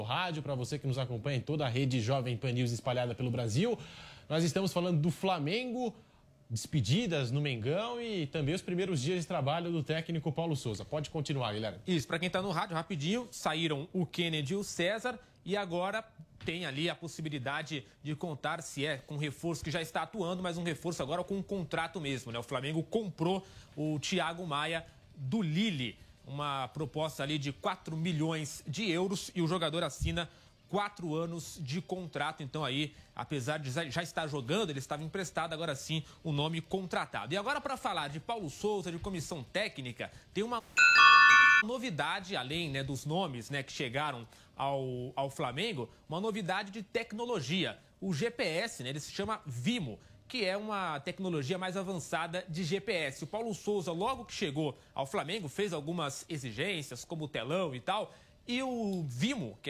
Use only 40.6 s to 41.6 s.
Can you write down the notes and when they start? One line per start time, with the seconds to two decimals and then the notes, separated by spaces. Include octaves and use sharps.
40.77 F6 F#6 D#7 E7
40.95 C#6 D6 F6 A6
41.13 A6
41.29 D6 F6 C#7 D7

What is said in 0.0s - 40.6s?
rádio, para você que nos acompanha em toda a rede Jovem Pan News espalhada pelo Brasil. Nós estamos falando do Flamengo, despedidas no Mengão e também os primeiros dias de trabalho do técnico Paulo Souza. Pode continuar, Guilherme. Isso, para quem está no rádio, rapidinho, saíram o Kennedy e o César e agora tem ali a possibilidade de contar se é com reforço que já está atuando, mas um reforço agora com um contrato mesmo. Né? O Flamengo comprou o Thiago Maia do Lille, uma proposta ali de 4 milhões de euros e o jogador assina quatro anos de contrato. Então aí, apesar de já estar jogando, ele estava emprestado, agora sim o nome contratado. E agora para falar de Paulo Souza, de comissão técnica, tem uma